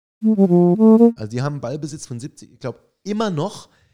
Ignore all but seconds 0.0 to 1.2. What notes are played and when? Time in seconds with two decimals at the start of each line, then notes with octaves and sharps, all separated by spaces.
0.23 A3
0.36 G3
0.48 F3
0.77 A3
0.98 A#3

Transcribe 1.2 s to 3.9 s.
Also die haben Ballbesitz von 70, ich glaube immer noch